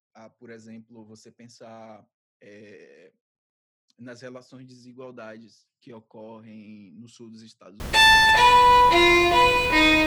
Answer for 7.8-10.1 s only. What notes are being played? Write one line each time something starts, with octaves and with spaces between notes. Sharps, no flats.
A5
B4
F4
B4
D#4